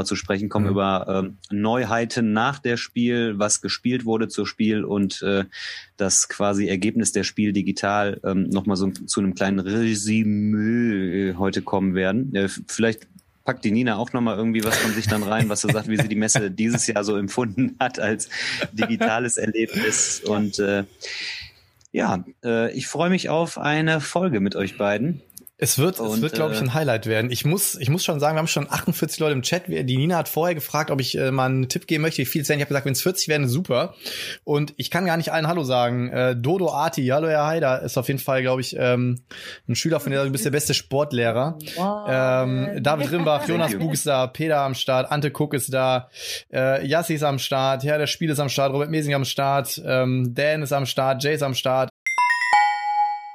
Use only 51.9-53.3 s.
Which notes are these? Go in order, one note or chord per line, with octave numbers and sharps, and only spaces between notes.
C7
B5
A#6
B6
G#5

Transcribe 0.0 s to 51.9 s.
zu sprechen kommen, mhm. über ähm, Neuheiten nach der Spiel, was gespielt wurde zur Spiel und äh, das quasi Ergebnis der Spiel digital ähm, nochmal so zu einem kleinen Resümee äh, heute kommen werden. Äh, vielleicht packt die Nina auch nochmal irgendwie was von sich dann rein, was sie sagt, wie sie die Messe dieses Jahr so empfunden hat als digitales Erlebnis. Und äh, ja, äh, ich freue mich auf eine Folge mit euch beiden. Es wird, und, es wird, glaube ich, ein äh, Highlight werden. Ich muss, ich muss schon sagen, wir haben schon 48 Leute im Chat. Die Nina hat vorher gefragt, ob ich äh, mal einen Tipp geben möchte, wie viel es werden. Ich habe gesagt, wenn es 40 werden, super. Und ich kann gar nicht allen Hallo sagen. Äh, Dodo Arti, hallo Herr Heider, ist auf jeden Fall, glaube ich, ähm, ein Schüler von dir. Du bist der beste Sportlehrer. Ähm, David Rimbach, Jonas Bug ist da, Peter am Start, Ante Cook ist da, äh, Yassi ist am Start, Herr der Spiel ist am Start, Robert Mesing am Start, ähm, Dan ist am Start, Jay ist am Start.